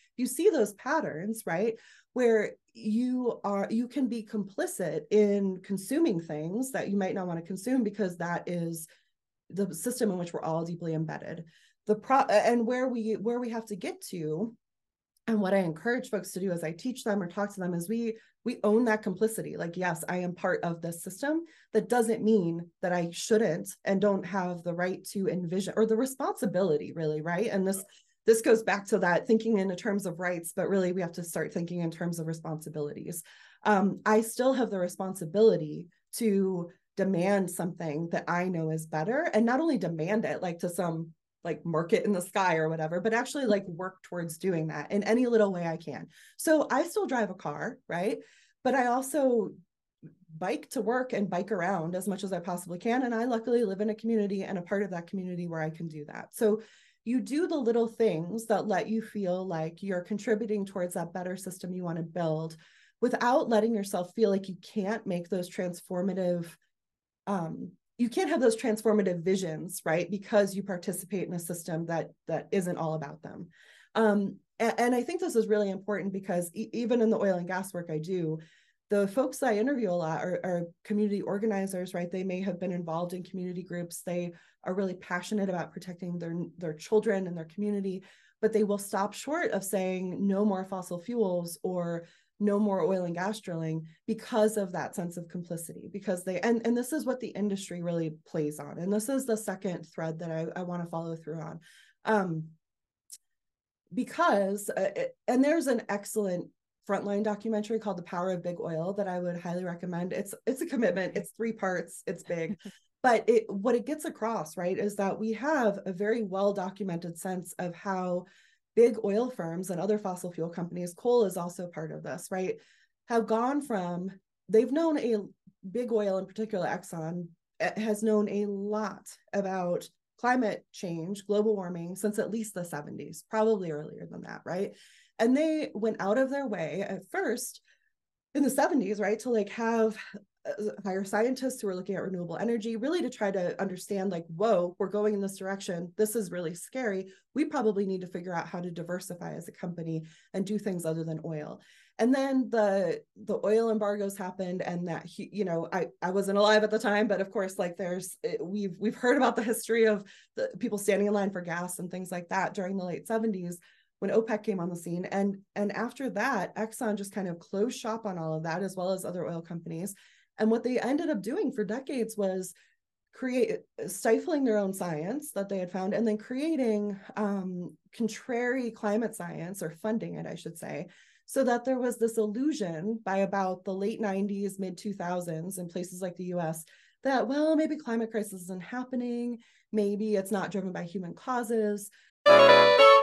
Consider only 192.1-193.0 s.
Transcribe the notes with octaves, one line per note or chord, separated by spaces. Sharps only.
B2 G#3 C#4 E4 D5
C#5
B4 D5
A4 C#5